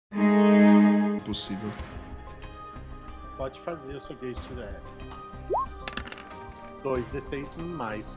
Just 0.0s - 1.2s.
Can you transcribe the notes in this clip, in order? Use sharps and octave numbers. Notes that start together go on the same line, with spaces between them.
G#3 A3 D#4 G#4